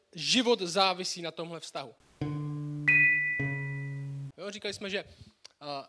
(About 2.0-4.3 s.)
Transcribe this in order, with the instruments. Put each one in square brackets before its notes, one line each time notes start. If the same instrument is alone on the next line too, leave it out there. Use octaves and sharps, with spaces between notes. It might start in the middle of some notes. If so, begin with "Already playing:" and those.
[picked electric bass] D3
[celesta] B6 D#7
[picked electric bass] C#3